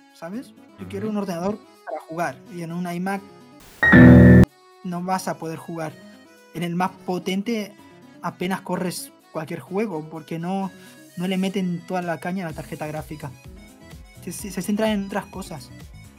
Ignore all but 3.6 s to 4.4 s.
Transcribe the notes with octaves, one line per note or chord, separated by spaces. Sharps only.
A#6
E2 B2 F#3 A6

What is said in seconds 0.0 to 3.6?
¿sabes? Yo quiero un ordenador para jugar y en un iMac